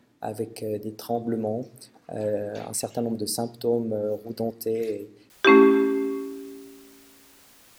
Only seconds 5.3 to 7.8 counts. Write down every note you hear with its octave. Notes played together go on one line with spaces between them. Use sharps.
A3 C#4 E4 G4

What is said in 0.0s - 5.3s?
avec des tremblements, un certain nombre de symptômes roudentés,